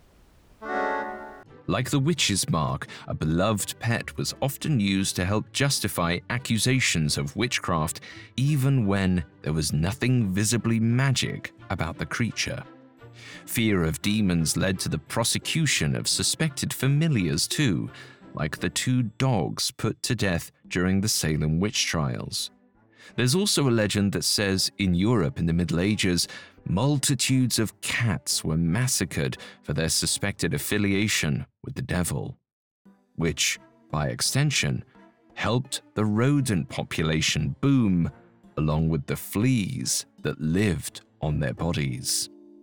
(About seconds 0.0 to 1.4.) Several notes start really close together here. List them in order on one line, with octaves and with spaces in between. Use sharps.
A3 D4 F#4 C#4 G#3